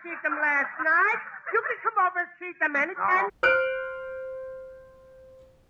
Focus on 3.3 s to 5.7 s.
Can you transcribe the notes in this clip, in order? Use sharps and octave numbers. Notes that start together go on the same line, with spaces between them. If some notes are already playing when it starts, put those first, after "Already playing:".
C5 F6 F#6 D7